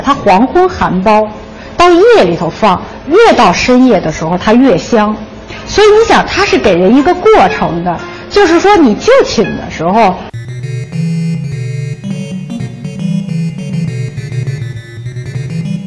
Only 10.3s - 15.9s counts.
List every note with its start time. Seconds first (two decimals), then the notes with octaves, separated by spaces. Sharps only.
10.34 A#2
10.48 B2
10.63 B2 D3
10.92 C#3 E3
11.44 C#3
11.52 B2 D3
12.04 G3
12.10 D3 F#3
12.50 F#3 A#3
12.60 B2 D3
12.84 D3 F#3
12.99 E3 G3
13.28 C#3 E3
13.58 D3 F#3
13.73 C#3 E3
13.88 B2 D3
14.17 A#2 C#3
14.32 B2 D3
14.47 A#2 C#3
14.62 A#2
14.76 A#2
15.06 B2
15.16 B2
15.26 A#2 C#3
15.35 B2 D3
15.50 C#3 E3
15.65 E3 G3